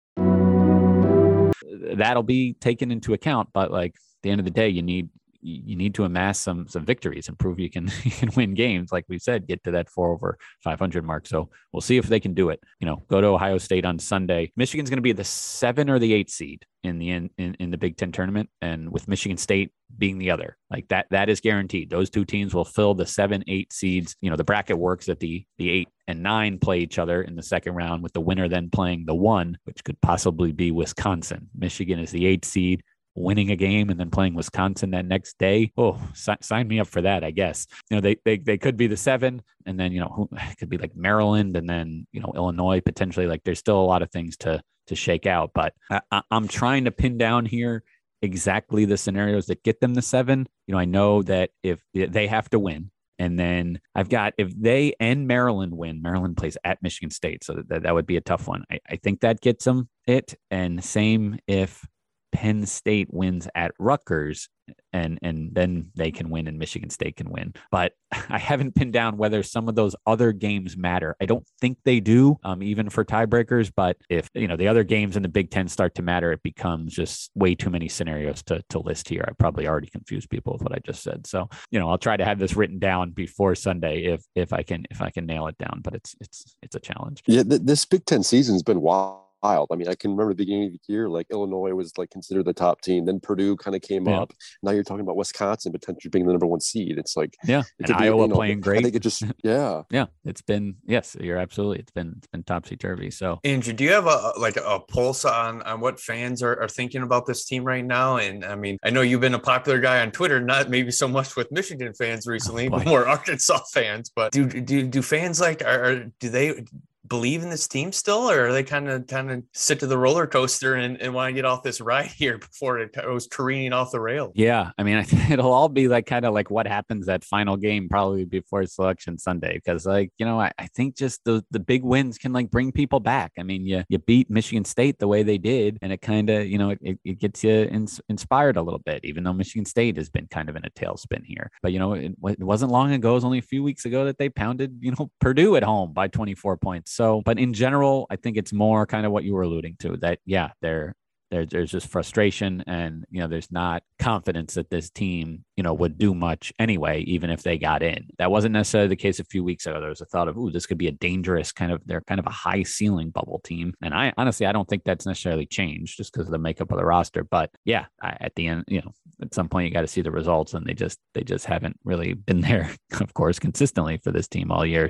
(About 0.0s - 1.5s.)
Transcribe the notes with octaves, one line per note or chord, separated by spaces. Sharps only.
F#2 F#3 B3 E4
D#4
G2 E3 G3 E4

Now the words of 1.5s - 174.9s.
That'll be taken into account, but like at the end of the day, you need you need to amass some some victories and prove you can you can win games. Like we said, get to that four over 500 mark. So we'll see if they can do it. You know, go to Ohio State on Sunday. Michigan's going to be the seven or the eight seed in the in, in, in the Big Ten tournament, and with Michigan State being the other, like that that is guaranteed. Those two teams will fill the seven eight seeds. You know, the bracket works that the the eight and nine play each other in the second round, with the winner then playing the one, which could possibly be Wisconsin. Michigan is the eight seed winning a game and then playing Wisconsin that next day. Oh, si- sign me up for that, I guess. You know, they, they, they could be the seven and then, you know, who, it could be like Maryland and then, you know, Illinois potentially. Like there's still a lot of things to, to shake out, but I, I'm trying to pin down here exactly the scenarios that get them the seven. You know, I know that if they have to win, and then I've got if they and Maryland win, Maryland plays at Michigan State. So that, that would be a tough one. I, I think that gets them it. And same if Penn State wins at Rutgers, and and then they can win and Michigan State can win. But I haven't pinned down whether some of those other games matter. I don't think they do, um, even for tiebreakers. But if you know the other games in the Big Ten start to matter, it becomes just way too many scenarios to to list here. I probably already confused people with what I just said. So you know I'll try to have this written down before Sunday if if I can if I can nail it down. But it's it's it's a challenge. Yeah, th- this Big Ten season's been wild wild. I mean, I can remember the beginning of the year, like Illinois was like considered the top team. Then Purdue kind of came yeah. up. Now you're talking about Wisconsin potentially being the number one seed. It's like yeah, and Iowa you know, playing great. I think it just yeah, yeah. It's been yes, you're absolutely. It's been it's been topsy turvy. So Andrew, do you have a like a pulse on on what fans are, are thinking about this team right now? And I mean, I know you've been a popular guy on Twitter, not maybe so much with Michigan fans oh, recently, oh, but more Arkansas fans. But do do do fans like are do they believe in this team still, or are they kind of kind of sit to the roller coaster and, and want to get off this ride here before it goes careening off the rail? Yeah, I mean, it'll all be like kind of like what happens that final game probably before selection Sunday, because like you know, I, I think just the the big wins can like bring people back. I mean, you you beat Michigan State the way they did, and it kind of you know it, it gets you in, inspired a little bit, even though Michigan State has been kind of in a tailspin here. But you know, it, it wasn't long ago; it was only a few weeks ago that they pounded you know Purdue at home by 24 points. So, but in general, I think it's more kind of what you were alluding to that, yeah, they're there's there's just frustration and you know there's not confidence that this team you know would do much anyway even if they got in. That wasn't necessarily the case a few weeks ago. There was a thought of ooh this could be a dangerous kind of they're kind of a high ceiling bubble team. And i honestly i don't think that's necessarily changed just because of the makeup of the roster. But yeah I, at the end you know at some point you got to see the results and they just they just haven't really been there of course consistently for this team all year.